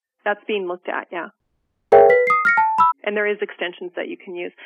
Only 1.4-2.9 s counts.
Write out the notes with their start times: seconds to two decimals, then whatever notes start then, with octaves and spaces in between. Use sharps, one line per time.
1.92 G#4 A#4 C#5 E5 G5
2.09 B4 B6
2.27 D#6 C7
2.45 F6 A#6 C#7
2.57 A5
2.78 B5 E6